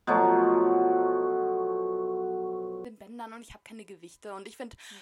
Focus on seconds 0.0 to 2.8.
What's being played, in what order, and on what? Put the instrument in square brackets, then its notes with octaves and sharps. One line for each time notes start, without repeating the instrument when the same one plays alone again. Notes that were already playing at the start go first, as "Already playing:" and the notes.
[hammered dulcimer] B2 F3 F#3 A3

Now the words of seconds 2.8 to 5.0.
den Bändern und ich habe keine Gewichte. Und ich finde,